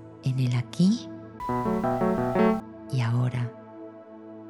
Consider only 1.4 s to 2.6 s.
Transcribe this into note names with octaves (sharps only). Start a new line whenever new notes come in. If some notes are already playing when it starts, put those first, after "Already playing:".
Already playing: B5
B2
F#3 A3
B2 E5 G5
F#3 A3
B2
F#3 A3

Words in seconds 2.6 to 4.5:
y ahora.